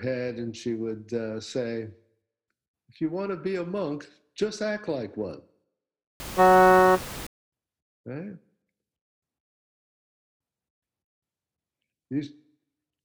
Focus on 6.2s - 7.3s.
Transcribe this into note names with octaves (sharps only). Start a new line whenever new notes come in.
F#3 F#4